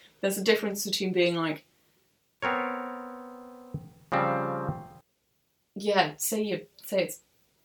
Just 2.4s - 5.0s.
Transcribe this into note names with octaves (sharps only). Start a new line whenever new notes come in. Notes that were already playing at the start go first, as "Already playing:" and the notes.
B3 C4 A#4 C#5
C#3 F3 G3 C4